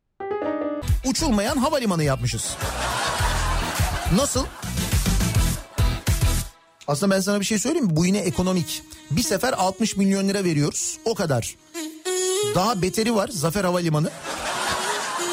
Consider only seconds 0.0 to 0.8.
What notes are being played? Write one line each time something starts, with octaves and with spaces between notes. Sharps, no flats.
G4
G#4
D4
D#4
D4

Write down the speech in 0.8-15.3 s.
uçulmayan havalimanı yapmışız. Nasıl? Aslında ben sana bir şey söyleyeyim mi? Bu yine ekonomik. Bir sefer 60 milyon lira veriyoruz. O kadar. Daha beteri var Zafer Havalimanı.